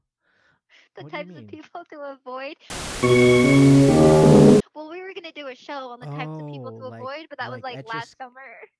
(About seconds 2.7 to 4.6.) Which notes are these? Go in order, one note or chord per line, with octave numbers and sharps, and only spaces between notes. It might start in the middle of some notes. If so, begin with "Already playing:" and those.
B2 C#6
C#3
D#2 G4
D3 G#3 B3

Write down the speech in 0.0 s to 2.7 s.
the What types of people to avoid?